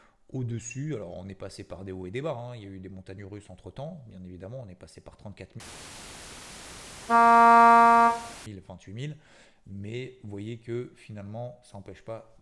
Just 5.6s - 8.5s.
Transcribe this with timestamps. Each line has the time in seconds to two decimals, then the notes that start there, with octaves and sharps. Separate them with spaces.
7.09 A#3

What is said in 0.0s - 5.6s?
au-dessus. Alors on est passé par des hauts et des bas, hein. il y a eu des montagnes russes entre-temps, bien évidemment, on est passé par 34